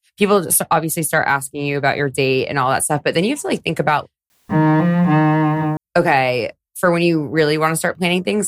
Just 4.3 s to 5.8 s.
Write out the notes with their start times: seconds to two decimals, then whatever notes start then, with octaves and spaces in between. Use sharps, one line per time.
4.51 D#3
4.80 F3
5.09 D#3